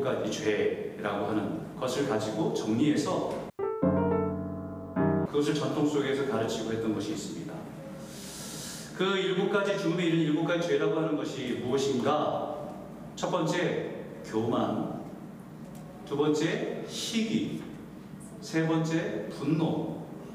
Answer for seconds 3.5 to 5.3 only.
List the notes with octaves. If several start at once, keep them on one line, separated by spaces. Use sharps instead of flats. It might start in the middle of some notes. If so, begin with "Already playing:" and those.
G4
A4
F#1 F#2 D3 C5
A#4
A4
F#2 D#3 G3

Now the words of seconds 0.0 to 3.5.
가지 죄라고 하는 것을 가지고 정리해서